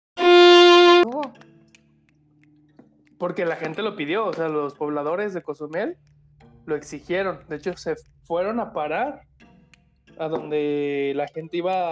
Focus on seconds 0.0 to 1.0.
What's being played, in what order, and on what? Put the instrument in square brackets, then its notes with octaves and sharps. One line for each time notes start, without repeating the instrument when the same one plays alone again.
[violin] F4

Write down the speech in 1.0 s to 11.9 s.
hubo. Porque la gente lo pidió, o sea, los pobladores de Cozumel lo exigieron. De hecho, se fueron a parar a donde la gente iba